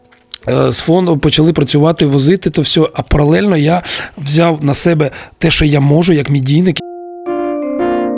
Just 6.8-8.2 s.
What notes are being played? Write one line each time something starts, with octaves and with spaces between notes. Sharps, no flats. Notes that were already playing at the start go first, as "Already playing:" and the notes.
Already playing: F4 F5
D4 F4 D5
D4 D5
C4 C5
A#3 F4 A#4